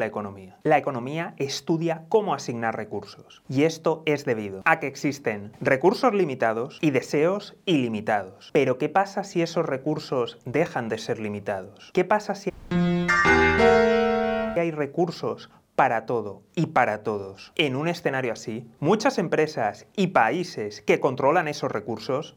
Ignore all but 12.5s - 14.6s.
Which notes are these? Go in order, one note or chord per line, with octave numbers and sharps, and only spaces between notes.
F3
D6 F6 G6 A6 A#6 C7
E2 G4 F#6 C7
A3 A#4 E5 F#5